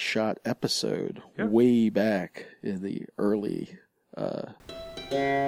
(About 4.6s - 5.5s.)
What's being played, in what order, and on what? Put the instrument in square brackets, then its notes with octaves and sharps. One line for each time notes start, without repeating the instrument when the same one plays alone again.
[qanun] E5
G5
C#3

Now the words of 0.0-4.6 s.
shot episode Yeah. way back in the early, uh,